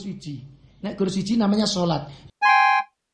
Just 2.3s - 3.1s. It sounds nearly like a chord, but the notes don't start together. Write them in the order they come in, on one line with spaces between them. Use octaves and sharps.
G#5 C6 G5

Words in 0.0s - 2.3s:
suci. Nek guru suci namanya solat.